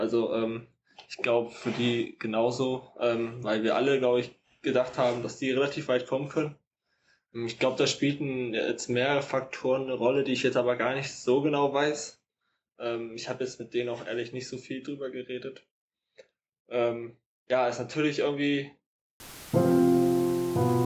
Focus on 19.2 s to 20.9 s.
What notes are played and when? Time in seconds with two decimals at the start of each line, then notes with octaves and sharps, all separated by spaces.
19.53 C3 F3 C4 F4
20.55 B2 B3 F4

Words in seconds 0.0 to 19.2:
Also ähm, ich glaube für die genauso, ähm, weil wir alle, glaube ich, gedacht haben, dass die relativ weit kommen können. Ähm, ich glaube, da spielten jetzt mehrere Faktoren eine Rolle, die ich jetzt aber gar nicht so genau weiß. Ähm, ich habe jetzt mit denen auch ehrlich nicht so viel drüber geredet. Ähm, ja, ist natürlich irgendwie